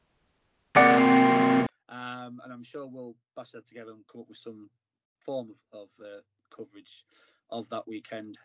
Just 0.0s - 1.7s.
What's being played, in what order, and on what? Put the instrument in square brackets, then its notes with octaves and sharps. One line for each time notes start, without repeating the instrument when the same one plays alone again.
[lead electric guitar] C3 A#3 [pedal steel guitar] G#3 D5 F#5
[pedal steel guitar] C4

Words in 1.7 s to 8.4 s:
Um, and I'm sure we'll bash that together and come up with some form of, of uh, coverage of that weekend.